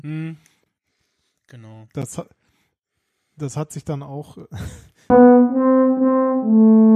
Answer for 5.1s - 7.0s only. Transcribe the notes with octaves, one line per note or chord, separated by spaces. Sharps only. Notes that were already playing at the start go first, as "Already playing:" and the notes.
Already playing: B3
C4
C4
A3